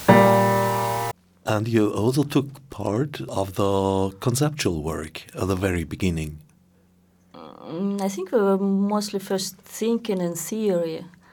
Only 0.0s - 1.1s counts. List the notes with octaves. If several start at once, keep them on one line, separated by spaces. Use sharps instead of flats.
A#2 G3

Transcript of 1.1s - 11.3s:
And you also took part of the conceptual work at the very beginning. Mm, I think we were mostly first thinking in theory,